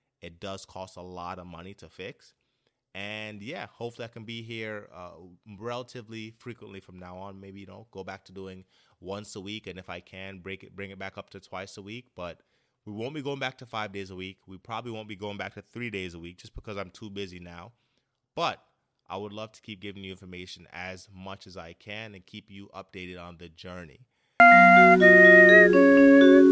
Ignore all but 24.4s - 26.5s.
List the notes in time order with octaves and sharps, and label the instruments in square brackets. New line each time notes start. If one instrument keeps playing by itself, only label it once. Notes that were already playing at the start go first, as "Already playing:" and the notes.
Already playing: [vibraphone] B3 [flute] F5
[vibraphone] F#3
F#4
[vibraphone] F4 [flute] D#5
[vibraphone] F4
G#4
[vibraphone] C#4 [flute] C#5
[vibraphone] C#4
F#4